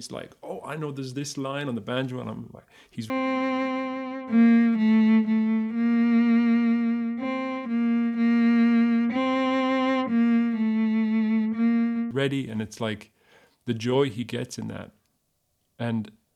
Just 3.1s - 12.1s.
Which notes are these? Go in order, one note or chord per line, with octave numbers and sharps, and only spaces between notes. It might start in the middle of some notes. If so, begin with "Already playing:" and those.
Already playing: C4
A#3
A3
A3
A#3
C4
A#3
A#3
C4
A#3
A3
A#3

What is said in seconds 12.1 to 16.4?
ready, and it's like the joy he gets in that. And